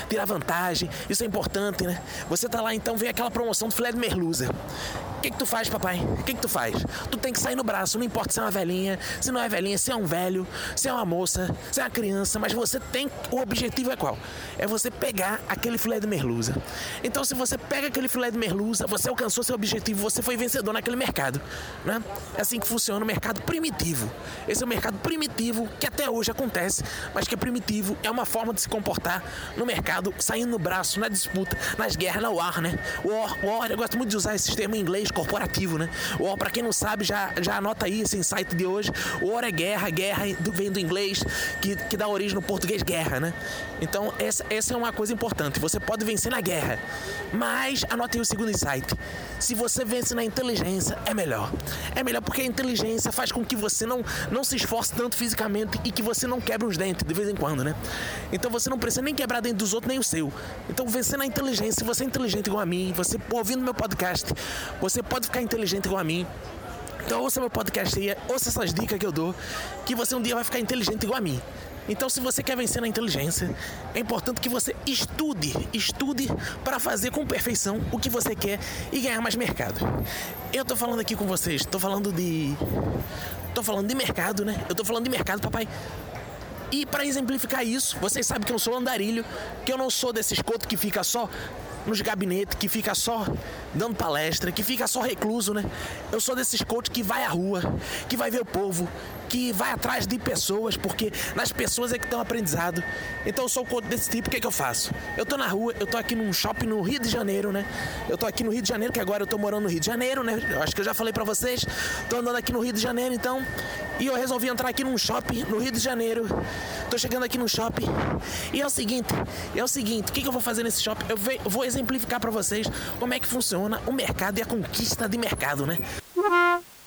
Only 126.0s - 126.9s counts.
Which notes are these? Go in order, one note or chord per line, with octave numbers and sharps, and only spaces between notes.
F4
G#4
F4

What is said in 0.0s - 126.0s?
Tirar vantagem, isso é importante, né? Você tá lá, então vem aquela promoção do filé de merluza. O que, que tu faz, papai? O que, que tu faz? Tu tem que sair no braço, não importa se é uma velhinha, se não é velhinha, se é um velho, se é uma moça, se é uma criança, mas você tem. O objetivo é qual? É você pegar aquele filé de merluza. Então, se você pega aquele filé de merluza, você alcançou seu objetivo, você foi vencedor naquele mercado. Né? É assim que funciona o mercado primitivo. Esse é o mercado primitivo que até hoje acontece, mas que é primitivo, é uma forma de se comportar no mercado, saindo no braço, na disputa, nas guerras, na war, né? War, war, eu gosto muito de usar esse termo em inglês corporativo, né? O para quem não sabe, já, já anota aí esse insight de hoje. War é guerra, guerra vem do inglês, que, que dá origem no português guerra, né? Então, essa, essa é uma coisa importante. Você pode vencer na guerra, mas anote aí o segundo insight. Se você vence na inteligência, é melhor. É melhor porque a inteligência faz com que você não, não se esforce tanto fisicamente e que você não quebre os dentes de vez em quando, né? Então você não precisa nem quebrar dentro dos outros, nem o seu. Então, vencer na inteligência, se você é inteligente igual a mim, você ouvindo meu podcast, você pode ficar inteligente igual a mim. Então ouça meu podcast aí, ouça essas dicas que eu dou, que você um dia vai ficar inteligente igual a mim. Então, se você quer vencer na inteligência, é importante que você estude, estude para fazer com perfeição o que você quer e ganhar mais mercado. Eu tô falando aqui com vocês, tô falando de tô falando de mercado, né? Eu tô falando de mercado, papai. E para exemplificar isso, vocês sabem que eu não sou andarilho, que eu não sou desse escoto que fica só nos gabinetes, que fica só dando palestra, que fica só recluso, né? Eu sou desses coach que vai à rua, que vai ver o povo, que vai atrás de pessoas, porque nas pessoas é que tem um aprendizado. Então eu sou coach desse tipo, o que, é que eu faço? Eu tô na rua, eu tô aqui num shopping no Rio de Janeiro, né? Eu tô aqui no Rio de Janeiro, que agora eu tô morando no Rio de Janeiro, né? Eu acho que eu já falei para vocês. Tô andando aqui no Rio de Janeiro, então. E eu resolvi entrar aqui num shopping no Rio de Janeiro. Tô chegando aqui no shopping. E é o seguinte, é o seguinte, o que, que eu vou fazer nesse shopping? Eu, vou exemplificar para vocês como é que funciona o mercado e a conquista de mercado, né?